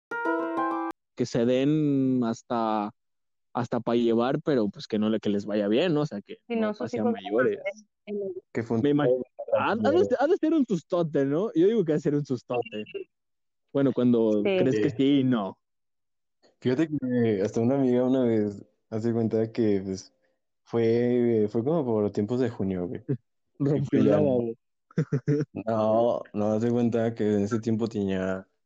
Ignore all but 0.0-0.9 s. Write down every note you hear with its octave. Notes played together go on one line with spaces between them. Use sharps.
A#4
E4 A#4 B4
B4 C5
C5 G5 G#5
D6